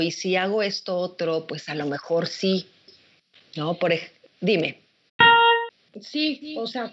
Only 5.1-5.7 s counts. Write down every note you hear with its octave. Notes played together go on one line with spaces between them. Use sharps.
A#4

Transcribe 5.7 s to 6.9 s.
Sí, o sea,